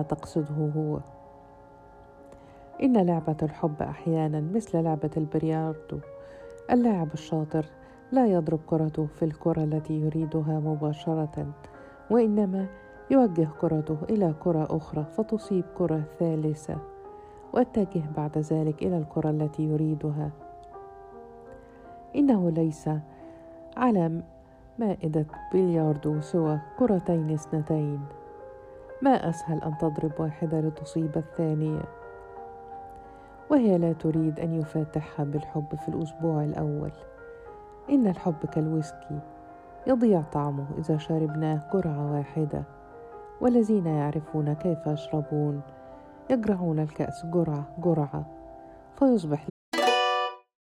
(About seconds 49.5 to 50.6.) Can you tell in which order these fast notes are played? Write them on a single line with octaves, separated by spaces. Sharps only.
E4 D5 F#4 B4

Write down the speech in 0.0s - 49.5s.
تقصده هو. إن لعبة الحب أحيانا مثل لعبة البلياردو اللاعب الشاطر لا يضرب كرته في الكرة التي يريدها مباشرة وإنما يوجه كرته إلى كرة أخرى فتصيب كرة ثالثة. واتجه بعد ذلك إلى الكرة التي يريدها. إنه ليس على مائدة بلياردو سوى كرتين اثنتين. ما أسهل أن تضرب واحدة لتصيب الثانية. وهي لا تريد أن يفاتحها بالحب في الأسبوع الأول. إن الحب كالويسكي يضيع طعمه إذا شربناه جرعه واحدة. والذين يعرفون كيف يشربون يجرعون الكأس جرعة جرعة فيصبح